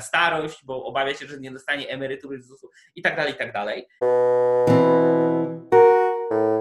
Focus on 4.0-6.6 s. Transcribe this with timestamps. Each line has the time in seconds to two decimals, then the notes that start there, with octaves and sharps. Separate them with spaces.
4.02 B2
4.67 E3 C4
5.72 F#4 A#4
6.31 A2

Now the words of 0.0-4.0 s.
starość, bo obawia się, że nie dostanie emerytury z ZUS-u i tak dalej, i tak dalej.